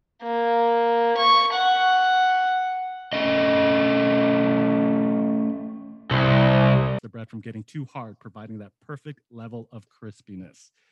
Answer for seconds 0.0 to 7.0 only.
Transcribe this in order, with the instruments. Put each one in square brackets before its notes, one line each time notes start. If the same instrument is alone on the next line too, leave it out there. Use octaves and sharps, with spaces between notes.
[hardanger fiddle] A#3
C#6
F#5
[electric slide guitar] A3 C#4 D#5
[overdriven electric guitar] C2